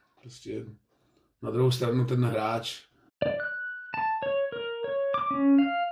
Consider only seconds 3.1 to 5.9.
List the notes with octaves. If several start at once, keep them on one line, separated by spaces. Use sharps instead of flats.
D5
F#6
A5
C#5
A#4
C#5
D6
C#4
F5